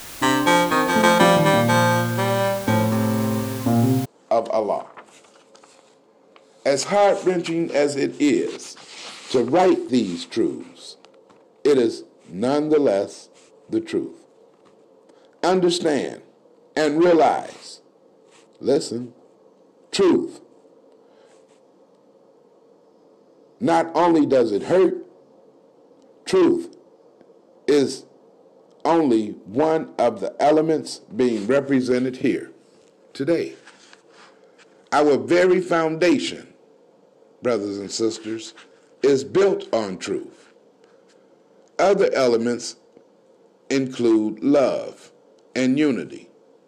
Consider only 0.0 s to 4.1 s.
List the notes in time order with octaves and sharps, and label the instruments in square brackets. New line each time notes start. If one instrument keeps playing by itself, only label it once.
[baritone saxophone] C3 [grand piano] D4
[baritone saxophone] F3
[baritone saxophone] D#3 [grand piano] C4
[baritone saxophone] F3
[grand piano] A3
[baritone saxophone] F3
[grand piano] F3 [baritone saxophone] G3
[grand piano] D#3
[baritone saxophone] G3
[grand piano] A#2
[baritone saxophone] F3
G3
[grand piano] A2 [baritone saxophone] F3
[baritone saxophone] C3
[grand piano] A#2
C3